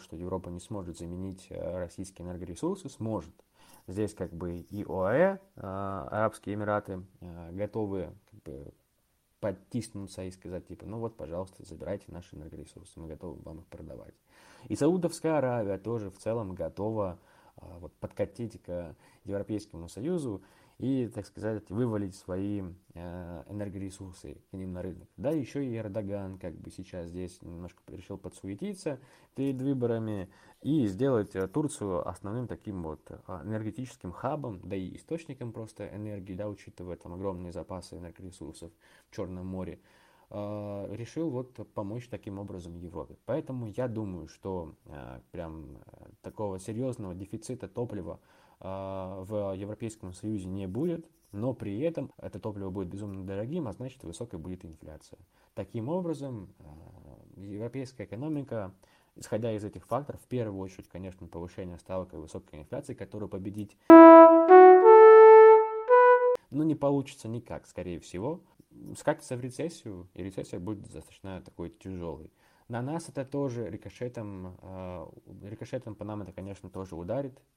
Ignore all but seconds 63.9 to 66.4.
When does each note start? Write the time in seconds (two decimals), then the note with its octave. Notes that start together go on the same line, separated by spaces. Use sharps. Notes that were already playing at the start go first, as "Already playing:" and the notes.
Already playing: E4
64.49 F#4
64.84 A4
65.90 B4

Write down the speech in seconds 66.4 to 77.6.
ну, не получится никак, скорее всего. Скатится в рецессию, и рецессия будет достаточно такой тяжелой. На нас это тоже рикошетом, э, рикошетом по нам это, конечно, тоже ударит,